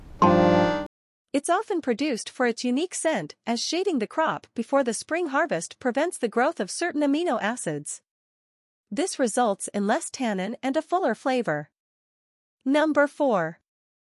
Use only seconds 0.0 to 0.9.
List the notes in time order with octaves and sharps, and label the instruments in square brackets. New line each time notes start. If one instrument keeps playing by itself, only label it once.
[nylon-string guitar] G2 [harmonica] D#3 D4 [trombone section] F3 [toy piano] A5 C6